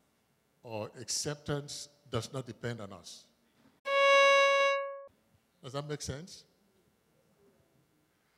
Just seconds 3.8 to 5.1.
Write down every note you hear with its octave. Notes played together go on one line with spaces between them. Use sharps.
C#5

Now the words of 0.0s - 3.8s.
or acceptance does not depend on us.